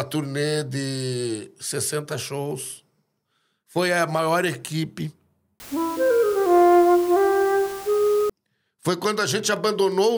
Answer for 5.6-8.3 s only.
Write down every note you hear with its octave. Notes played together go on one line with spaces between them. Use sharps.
C#4
E4
C5
A#4
G#4
G4
F4
F4
G4
G#4